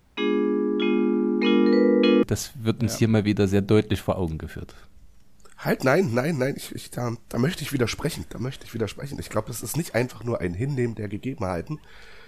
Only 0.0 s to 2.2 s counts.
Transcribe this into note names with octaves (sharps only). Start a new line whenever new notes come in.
G#3 B3 D4 F4 G#4
G#3 B3 D4 F4
G#3 B3 D4 F4 A#4
A#4
B4
G#3 B3 D4 F4 A#4